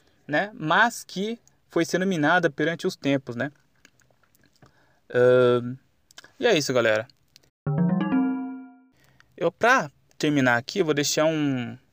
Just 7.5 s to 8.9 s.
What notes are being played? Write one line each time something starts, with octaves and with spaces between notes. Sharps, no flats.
D3
F3
G3
D#4
C4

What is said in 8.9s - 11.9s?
Eu, pra terminar aqui, vou deixar um,